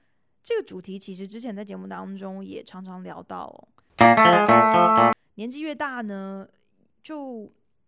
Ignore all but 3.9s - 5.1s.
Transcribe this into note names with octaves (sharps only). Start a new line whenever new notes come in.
A#2 A#3
A3
F3
G#3
A#2 A3
F3
A#2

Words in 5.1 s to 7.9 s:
年纪越大呢，就